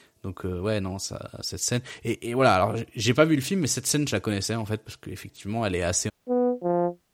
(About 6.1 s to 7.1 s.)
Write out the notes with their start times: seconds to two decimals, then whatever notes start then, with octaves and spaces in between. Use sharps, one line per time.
6.29 B3
6.63 F3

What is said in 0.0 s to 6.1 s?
donc euh, ouais non ça cette scène et, et voilà alors j'ai pas vu le film mais cette scène je la connaissais en fait parce que effectivement elle est assez